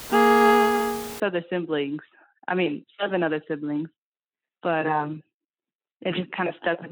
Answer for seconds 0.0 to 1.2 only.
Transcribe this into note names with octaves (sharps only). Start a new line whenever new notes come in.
A#3 G#4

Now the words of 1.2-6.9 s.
other siblings. I mean, seven other siblings. But um it just kind of stuck with